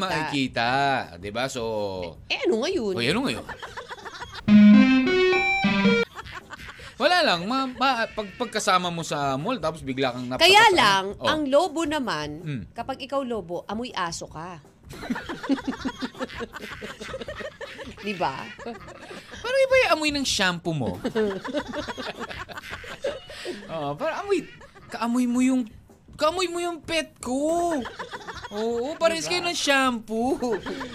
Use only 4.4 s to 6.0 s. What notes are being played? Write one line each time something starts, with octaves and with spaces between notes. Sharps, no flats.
G#3
C4
F#4
G5
G3
A#4